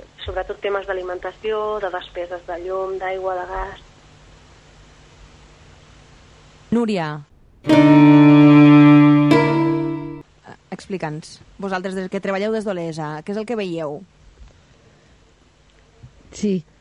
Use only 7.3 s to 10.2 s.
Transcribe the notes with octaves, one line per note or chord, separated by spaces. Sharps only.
D3 D4 D#4
E4 A#4